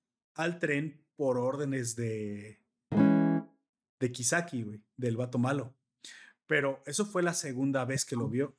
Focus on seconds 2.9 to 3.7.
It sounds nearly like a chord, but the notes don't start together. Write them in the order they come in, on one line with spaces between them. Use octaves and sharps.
D#3 G#3 E3 C#4